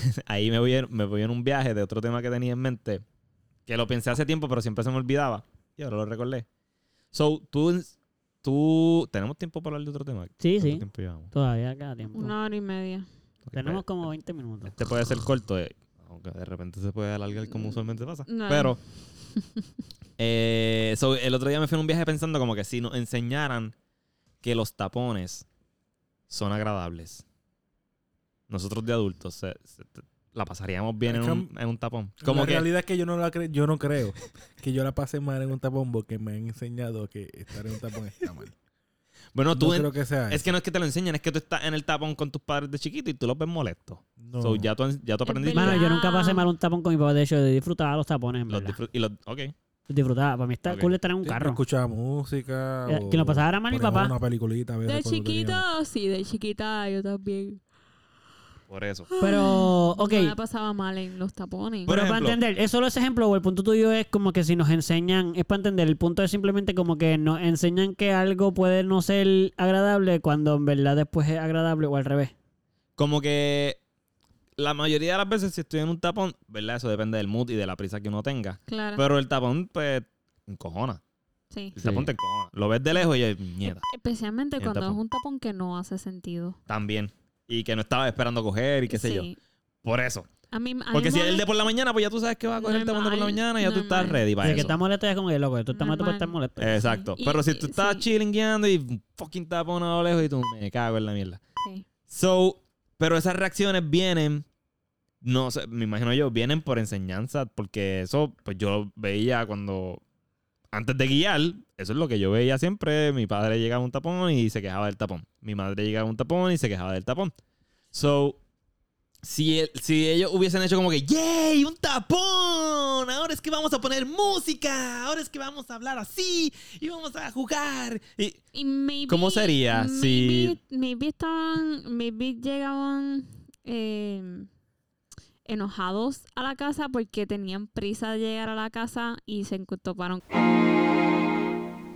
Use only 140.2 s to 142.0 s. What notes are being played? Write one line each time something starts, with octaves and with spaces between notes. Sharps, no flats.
F3 G#3 A#3 D#4 F4 G#4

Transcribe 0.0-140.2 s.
ahí me voy, en, me voy en un viaje de otro tema que tenía en mente. Que lo pensé hace tiempo, pero siempre se me olvidaba. Y ahora lo recordé. So, tú... tú ¿Tenemos tiempo para hablar de otro tema? Sí, ¿Cuánto sí. tiempo llevamos? Todavía cada tiempo. Una hora y media. Tenemos Pues, como 20 minutos. Este puede ser corto, eh, aunque de repente se puede alargar como usualmente pasa. No. Pero, eh, so, el otro día me fui en un viaje pensando como que si nos enseñaran que los tapones son agradables, nosotros de adultos se- la pasaríamos bien en que un, en un tapón. Como la que, realidad es que yo no la cre- yo no creo que yo la pase mal en un tapón porque me han enseñado que estar en un tapón está mal. bueno, tú no en- creo que sea es eso. que no es que te lo enseñen, es que tú estás en el tapón con tus padres de chiquito y tú los ves molestos. No. So, ya tú, ya tú aprendiste. Mano, yo nunca pasé mal un tapón con mi papá. De hecho, yo disfrutaba los tapones, en Los verdad. y los, ok. Disfrutaba. Para mí está cool estar en un Sí, carro. Escuchaba música. Eh, o quien lo pasaba era mal mi papá. Una peliculita. a veces De chiquito, sí, de chiquita yo también. Por eso. Pero, ok. No la pasaba mal en los tapones. Por Pero para entender, ¿es solo ese ejemplo o el punto tuyo es como que si nos enseñan, es para entender, el punto es simplemente como que nos enseñan que algo puede no ser agradable cuando en verdad después es agradable o al revés? Como que la mayoría de las veces si estoy en un tapón, ¿verdad? Eso depende del mood y de la prisa que uno tenga. Claro. Pero el tapón, pues, encojona. sí. El tapón te encojona. Lo ves de lejos y es mierda. Especialmente cuando es un tapón que no hace sentido. También. Y que no estaba esperando coger y qué sé yo. Sí. Por eso. A mí, a Porque mí si es el de por la mañana, pues ya tú sabes que vas a coger el tapón de por la mañana y ya tú estás ready para Desde que eso. estás molesto es como que loco, tú estás molesto por estar molesto. Exacto. Pero si tú estás sí. chilling guiando y un fucking tapón a lo lejos y tú me cago en la mierda. Sí. So, pero esas reacciones vienen, no sé, me imagino yo, vienen por enseñanza, porque eso, pues yo veía cuando, antes de guiar, eso es lo que yo veía siempre, mi padre llegaba a un tapón y se quejaba del tapón, mi madre llegaba a un tapón y se quejaba del tapón. So, si, el- si ellos hubiesen hecho como que, ¡yay! ¡Un tapón! Ahora es que vamos a poner música, ahora es que vamos a hablar así y vamos a jugar. Y, Y maybe, ¿Cómo sería si- maybe, maybe estaban, maybe llegaban eh, enojados a la casa porque tenían prisa de llegar a la casa y se toparon